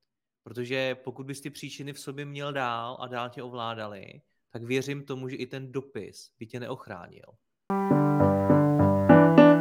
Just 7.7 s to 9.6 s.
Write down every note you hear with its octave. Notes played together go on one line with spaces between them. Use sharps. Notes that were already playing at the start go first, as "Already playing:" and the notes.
Already playing: G3 G4
D3
G2
D3
G2
E3 D4
D4